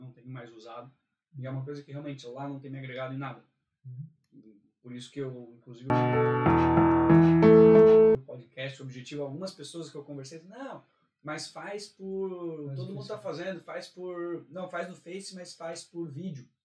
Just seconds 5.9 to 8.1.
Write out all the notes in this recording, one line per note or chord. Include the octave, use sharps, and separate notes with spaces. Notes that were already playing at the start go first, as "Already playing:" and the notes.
Already playing: B2 D3
A4
E2
E2
E3
A3
A3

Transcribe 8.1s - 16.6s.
o podcast, o objetivo, algumas pessoas que eu conversei, não, mas faz por. Faz todo mundo está fazendo, faz por. Não, faz no Face, mas faz por vídeo.